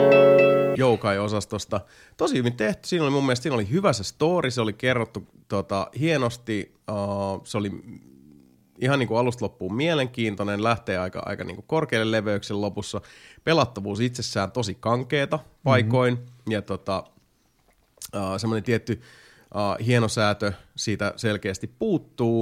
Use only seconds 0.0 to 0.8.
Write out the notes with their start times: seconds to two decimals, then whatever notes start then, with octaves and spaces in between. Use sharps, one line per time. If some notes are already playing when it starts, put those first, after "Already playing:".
Already playing: C#3 F#3 A3
0.12 E5
0.38 E5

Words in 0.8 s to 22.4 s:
joukai-osastosta. Tosi hyvin tehty. Siinä oli mun mielestä siinä oli hyvä se story, se oli kerrottu tota, hienosti, uh, se oli ihan niin kuin alusta loppuun mielenkiintoinen, lähtee aika, aika niin kuin korkealle leveyksen lopussa. Pelattavuus itsessään tosi kankeeta paikoin mm-hmm. ja tota, uh, semmoinen tietty uh, hienosäätö siitä selkeästi puuttuu.